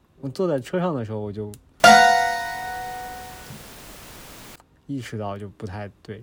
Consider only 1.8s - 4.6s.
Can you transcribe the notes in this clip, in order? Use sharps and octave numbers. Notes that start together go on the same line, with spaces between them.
B4 F5 F#5 A#5